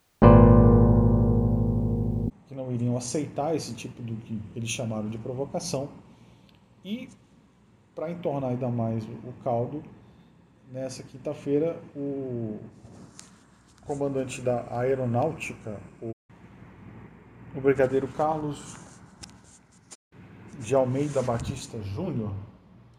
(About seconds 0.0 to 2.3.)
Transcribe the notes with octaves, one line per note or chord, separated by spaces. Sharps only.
G#1 A#2 B4 C5 D5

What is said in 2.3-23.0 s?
que não iriam aceitar esse tipo do que eles chamaram de provocação. E, para entornar ainda mais o caldo, nessa quinta-feira, o comandante da aeronáutica, o, o brigadeiro Carlos de Almeida Batista Júnior,